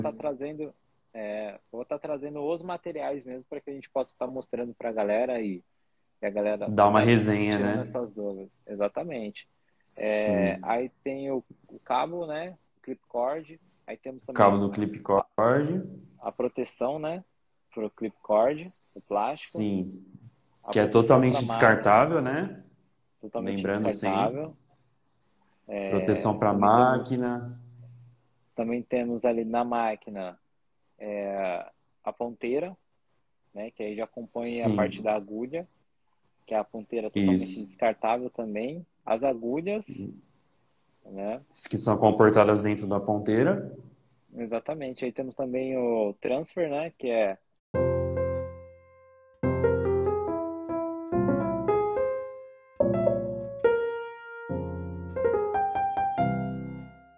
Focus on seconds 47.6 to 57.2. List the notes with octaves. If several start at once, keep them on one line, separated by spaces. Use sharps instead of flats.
F2 C3 F3 C5
C5
F2 C3 F3 C5
A#4
G4
G#4
E4
E4
C2 A#2 F3 F4
C#4
E4
G#4
C5
C2 A#2 F3 C#5
E5
C#5
A#4
F2 C#3 F3
C5
A#4
G#4
G5
G5
G5
C2 C3 E3 F5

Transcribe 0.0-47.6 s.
Tá trazendo, é, vou estar tá trazendo os materiais mesmo para que a gente possa estar tá mostrando para a galera e, e, a galera dar uma resenha, né? Essas dúvidas. Exatamente. É, aí tem o, o, cabo, né? O clip cord. Aí temos também cabo do clip cord. A proteção, né? Para o clip cord, o plástico. Sim. que é totalmente descartável, né? Totalmente Lembrando descartável. É, proteção para máquina. Também temos ali na máquina é, a ponteira, né? Que aí já compõe Sim. a parte da agulha, que é a ponteira totalmente Isso. descartável também. As agulhas, né? Que são comportadas dentro da ponteira. Exatamente. Aí temos também o transfer, né? Que é